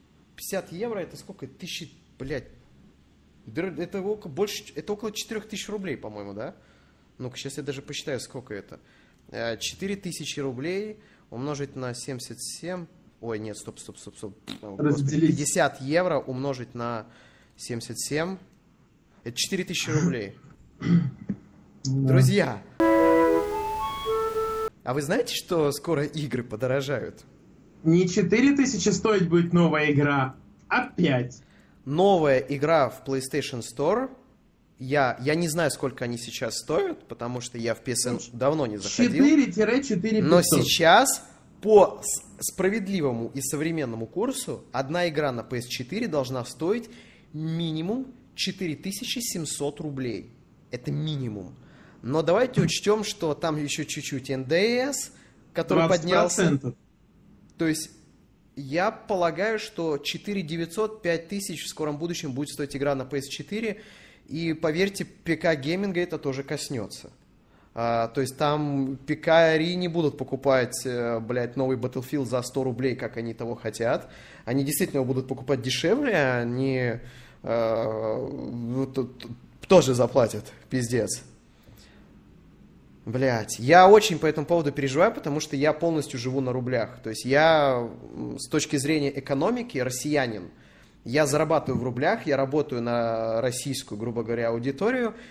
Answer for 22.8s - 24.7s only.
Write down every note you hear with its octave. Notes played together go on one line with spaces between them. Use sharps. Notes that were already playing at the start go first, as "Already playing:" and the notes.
Already playing: E4 C#5
B4
G#4
A5
C#6
A4
A4